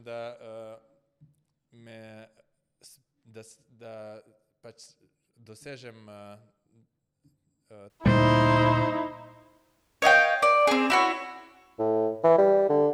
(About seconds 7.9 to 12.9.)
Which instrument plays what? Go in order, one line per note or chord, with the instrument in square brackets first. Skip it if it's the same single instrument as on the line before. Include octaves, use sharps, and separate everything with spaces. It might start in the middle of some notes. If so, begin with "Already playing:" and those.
[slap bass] D2 A#2 G3 [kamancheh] D#4 E4 [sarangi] C5
[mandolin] C#5 D#5 F5 G5
D5
C4 G#4
E4 F#4 C#5
[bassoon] A2
E3
G3
D3